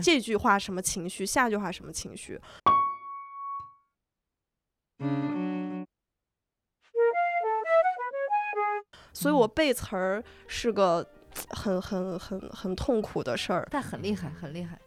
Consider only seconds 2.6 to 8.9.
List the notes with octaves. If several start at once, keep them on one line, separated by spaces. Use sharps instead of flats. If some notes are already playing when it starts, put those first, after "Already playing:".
C#6
C#3 D4
F#3
A#4
F5
A4
E5
F#5
B4
C#5
G#5
G#4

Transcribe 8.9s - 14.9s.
所以嗯。我背词儿是个很很很很痛苦的事儿，但很厉害，很厉害。